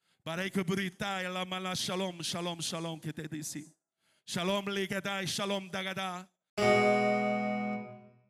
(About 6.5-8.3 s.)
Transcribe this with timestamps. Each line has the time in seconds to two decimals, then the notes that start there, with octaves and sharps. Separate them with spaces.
6.58 B2 G#3